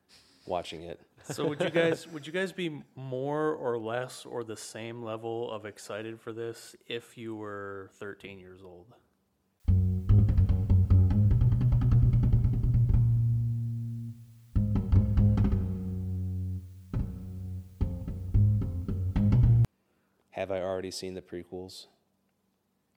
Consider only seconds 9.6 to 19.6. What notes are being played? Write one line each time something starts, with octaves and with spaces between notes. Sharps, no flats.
F#2
G#2
F#2
F2
F#2
F#2
F#2
F#2
G#2
A#2
B2
A#2
B2
A#2
B2
A#2
B2
A#2
B2
A#2
B2
A#2
B2
A#2
G#2
A#2
G#2
F#2
F#2
G#2
G#2
F#2
F2
F#2
G#2
F#2
F2
F#2
G#2
F2
F#2
G#2
B2
A#2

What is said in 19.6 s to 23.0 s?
Have I already seen the prequels?